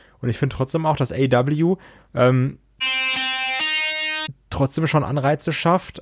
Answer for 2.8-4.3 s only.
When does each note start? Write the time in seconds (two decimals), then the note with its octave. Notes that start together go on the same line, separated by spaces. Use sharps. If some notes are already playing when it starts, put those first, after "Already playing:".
Already playing: C4
3.16 C4
3.60 D#4